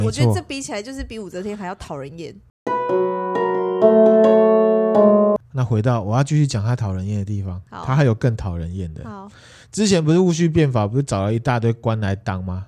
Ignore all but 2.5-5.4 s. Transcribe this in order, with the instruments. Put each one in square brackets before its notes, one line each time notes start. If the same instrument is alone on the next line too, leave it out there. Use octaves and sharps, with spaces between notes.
[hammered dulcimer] B4
F#3
A#4
C6
A3
A4
C#5
G#3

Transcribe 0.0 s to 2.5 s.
我觉得这比起来，就是比武则天还要讨人厌。